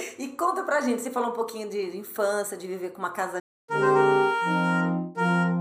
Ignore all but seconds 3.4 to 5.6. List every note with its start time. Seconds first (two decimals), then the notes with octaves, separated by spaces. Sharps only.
3.70 D3 G#3 C4 G4 A#4
3.82 C5
3.94 A#4
4.43 F3 C4 D#4
5.17 F3 C4 F4 A#4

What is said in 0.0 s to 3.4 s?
E conta pra gente, você falou um pouquinho de, infância, de viver com uma casa